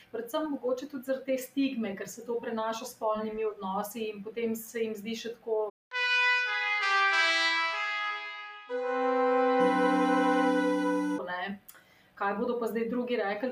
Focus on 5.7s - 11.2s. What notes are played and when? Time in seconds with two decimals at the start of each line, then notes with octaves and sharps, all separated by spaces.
5.94 B4
6.47 G#4
6.82 G4
7.13 E4
7.73 G#4
8.69 C4 B4
9.60 F#3 D4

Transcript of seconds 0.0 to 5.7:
Predvsem mogoče tudi zaradi te stigme, ker se to prenaša s polnimi odnosi in potem se jim zdi še tako.